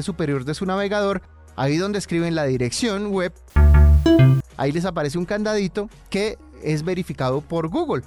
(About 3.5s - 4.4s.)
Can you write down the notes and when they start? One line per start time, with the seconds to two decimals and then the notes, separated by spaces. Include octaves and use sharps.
3.56 D2
3.74 D2
4.06 E4
4.19 C3